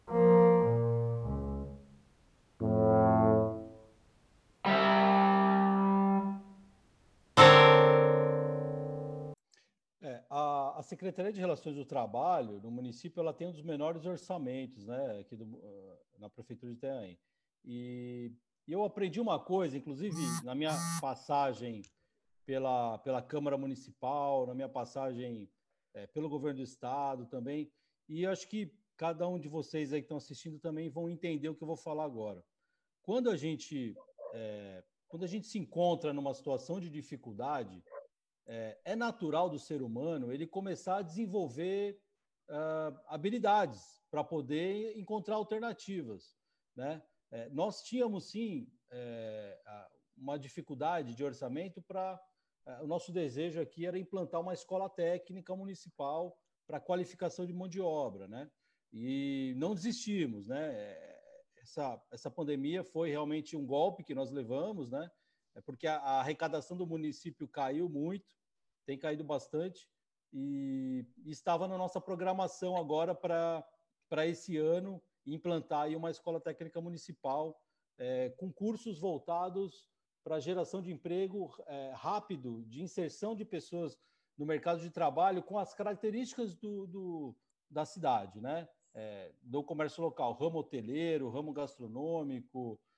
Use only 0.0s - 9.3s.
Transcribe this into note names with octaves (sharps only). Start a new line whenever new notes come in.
F3 A#3
A#2
C#2
F2 A2
G3 E5
D3 C4 A4 A#4 C#5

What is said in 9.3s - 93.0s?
É, a, a, Secretaria de Relações do Trabalho no município ela tem um dos menores orçamentos, né, aqui do, uh, na prefeitura de Itanhaém. E, e eu aprendi uma coisa, inclusive na minha passagem pela, pela Câmara Municipal, na minha passagem é, pelo governo do estado também. E acho que cada um de vocês aí que estão assistindo também vão entender o que eu vou falar agora. Quando a gente, é, quando a gente se encontra numa situação de dificuldade, é, é natural do ser humano ele começar a desenvolver uh, habilidades para poder encontrar alternativas. Né? É, nós tínhamos, sim, é, uma dificuldade de orçamento para o nosso desejo aqui era implantar uma escola técnica municipal para qualificação de mão de obra, né? E não desistimos, né? É, essa, essa pandemia foi realmente um golpe que nós levamos, né? É porque a, a arrecadação do município caiu muito, tem caído bastante, e, e estava na nossa programação agora para esse ano implantar aí uma escola técnica municipal é, com cursos voltados para geração de emprego é, rápido, de inserção de pessoas no mercado de trabalho com as características do, do da cidade, né? É, do comércio local, ramo hoteleiro, ramo gastronômico,